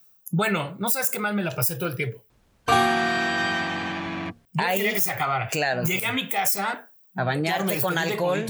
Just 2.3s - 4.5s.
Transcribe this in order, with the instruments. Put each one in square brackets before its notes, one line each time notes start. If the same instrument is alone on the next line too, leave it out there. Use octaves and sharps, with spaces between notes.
[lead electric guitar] F#2 E3 [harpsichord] A#3 F#4 [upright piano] G5 D6 [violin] G6 A#6